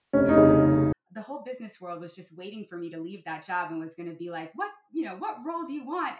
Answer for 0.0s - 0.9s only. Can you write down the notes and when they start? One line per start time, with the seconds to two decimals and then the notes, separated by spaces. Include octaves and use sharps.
0.13 F1 C#4
0.29 D#4
0.37 C#3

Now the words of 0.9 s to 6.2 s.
the whole business world was just waiting for me to leave that job and was going to be like, what, you know, what role do you want?